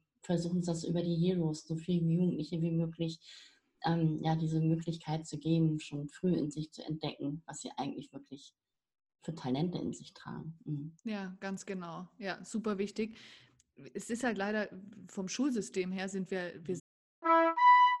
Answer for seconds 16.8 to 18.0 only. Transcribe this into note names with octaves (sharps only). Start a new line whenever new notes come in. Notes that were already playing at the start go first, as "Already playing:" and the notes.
E4
B5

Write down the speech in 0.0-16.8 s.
versuchen das über die Heroes, so viele Jugendliche wie möglich ähm, ja, diese Möglichkeit zu geben, schon früh in sich zu entdecken, was sie eigentlich wirklich für Talente in sich tragen. Mhm. Ja, ganz genau. Ja, super wichtig. Es ist halt leider vom Schulsystem her sind wir, wir mhm.